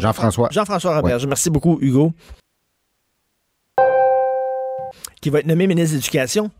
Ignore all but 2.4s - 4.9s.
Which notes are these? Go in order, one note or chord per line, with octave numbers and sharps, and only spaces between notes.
C5 G5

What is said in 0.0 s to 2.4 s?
Jean-François. Jean-François Roberge. Merci beaucoup, Hugo.